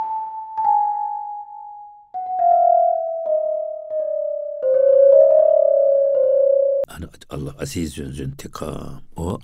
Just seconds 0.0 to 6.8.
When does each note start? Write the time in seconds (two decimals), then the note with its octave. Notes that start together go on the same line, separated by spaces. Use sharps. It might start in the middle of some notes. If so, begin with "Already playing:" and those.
Already playing: A5
0.58 A5
0.65 G#5
2.14 F#5
2.26 F#5
2.39 F5
2.51 E5
3.26 D#5
3.90 D#5
4.00 D5
4.63 C5
4.74 C#5
4.89 C5
4.93 C#5
5.12 D#5
5.21 E5
5.31 D#5
5.39 D5
5.49 C#5
5.68 C#5
5.87 C#5
5.96 D#5
6.05 D5
6.15 C5
6.24 C#5